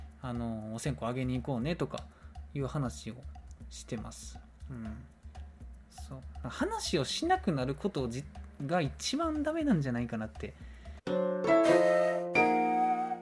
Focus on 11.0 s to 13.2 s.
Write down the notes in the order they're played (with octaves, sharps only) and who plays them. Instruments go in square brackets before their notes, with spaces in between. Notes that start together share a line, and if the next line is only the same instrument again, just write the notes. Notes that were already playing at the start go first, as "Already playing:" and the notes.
[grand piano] F#3 [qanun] D4 [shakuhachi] C5
[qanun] E4 C#5 [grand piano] A4 E5
[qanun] F3 B5 C6 [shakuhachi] D#5
[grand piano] A#3 D#4 D7 [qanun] G#4 A#4 [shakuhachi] F#5